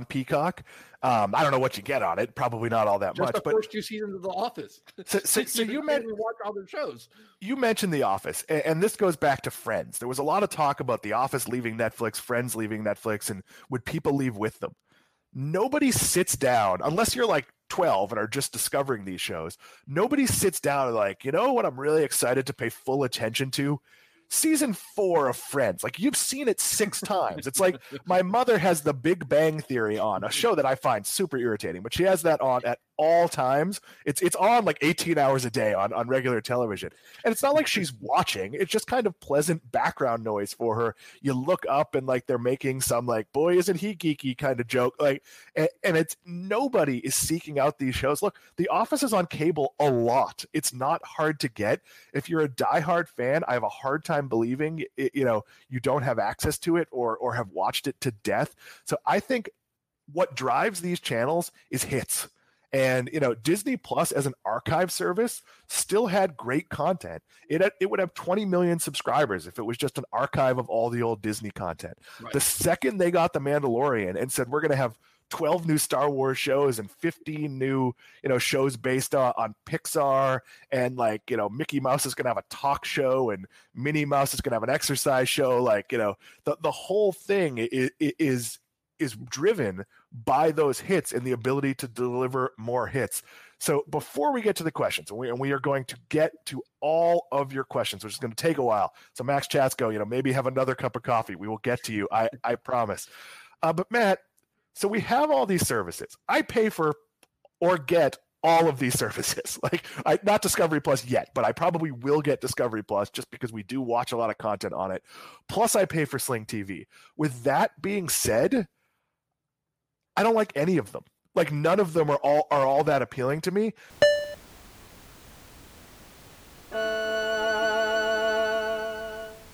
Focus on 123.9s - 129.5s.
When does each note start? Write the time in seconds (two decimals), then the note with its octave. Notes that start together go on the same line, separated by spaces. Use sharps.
124.02 D5
126.72 A3 F#6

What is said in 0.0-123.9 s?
Peacock. Um, I don't know what you get on it. Probably not all that Just much. the but first two seasons of The Office. So, so, so you, mentioned watch all their shows. you mentioned The Office, and, and this goes back to Friends. There was a lot of talk about The Office leaving Netflix, Friends leaving Netflix, and would people leave with them? Nobody sits down unless you're like 12 and are just discovering these shows. Nobody sits down and like, you know what I'm really excited to pay full attention to? Season four of Friends. Like you've seen it six times. It's like my mother has the Big Bang Theory on, a show that I find super irritating, but she has that on at all times. It's it's on like 18 hours a day on, on regular television. And it's not like she's watching. It's just kind of pleasant background noise for her. You look up and like they're making some like, boy, isn't he geeky kind of joke. Like and, and it's nobody is seeking out these shows. Look, The Office is on cable a lot. It's not hard to get. If you're a diehard fan, I have a hard time believing it, you know you don't have access to it or or have watched it to death. So I think what drives these channels is hits. And you know, Disney Plus as an archive service still had great content. It had, it would have 20 million subscribers if it was just an archive of all the old Disney content. Right. The second they got the Mandalorian and said we're going to have 12 new Star Wars shows and 15 new, you know, shows based on, on Pixar and like, you know, Mickey Mouse is going to have a talk show and Minnie Mouse is going to have an exercise show like, you know, the the whole thing is is is driven by those hits and the ability to deliver more hits. So before we get to the questions, and we, and we are going to get to all of your questions, which is going to take a while. So Max Chatsko, you know, maybe have another cup of coffee. We will get to you. I, I promise. Uh, but Matt, so we have all these services. I pay for or get all of these services. Like I not Discovery Plus yet, but I probably will get Discovery Plus just because we do watch a lot of content on it. Plus I pay for Sling TV. With that being said, I don't like any of them. Like none of them are all are all that appealing to me.